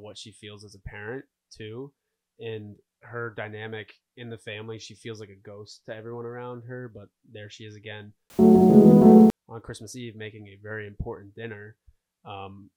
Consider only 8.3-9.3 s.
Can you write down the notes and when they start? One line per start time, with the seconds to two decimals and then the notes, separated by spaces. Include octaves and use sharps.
8.39 F#3 A3
8.54 F#3 A3
8.69 E3 G#3
8.85 G#3 B3
9.01 F#3 A3